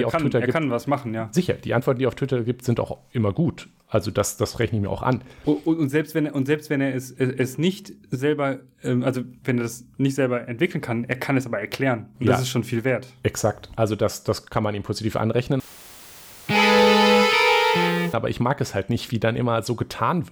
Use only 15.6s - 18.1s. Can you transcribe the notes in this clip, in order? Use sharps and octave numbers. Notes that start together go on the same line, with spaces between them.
G#3 G#4 A4 B4
A#4
F3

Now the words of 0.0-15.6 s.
die auf kann, Twitter er gibt. Er kann was machen, ja. Sicher, die Antworten, die auf Twitter gibt, sind auch immer gut. Also das, das rechne ich mir auch an. Und, und selbst wenn er, und selbst wenn er es, es nicht selber, ähm, also wenn er das nicht selber entwickeln kann, er kann es aber erklären. Und ja, das ist schon viel wert. Exakt. Also das, das kann man ihm positiv anrechnen,